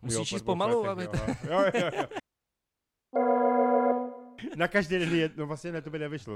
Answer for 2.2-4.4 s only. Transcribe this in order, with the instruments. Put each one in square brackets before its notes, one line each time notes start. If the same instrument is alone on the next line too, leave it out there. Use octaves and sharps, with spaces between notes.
[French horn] B3 [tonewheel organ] A#4 C#5 F5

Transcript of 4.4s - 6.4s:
Na každý den je, no vlastně ne, to by nevyšlo.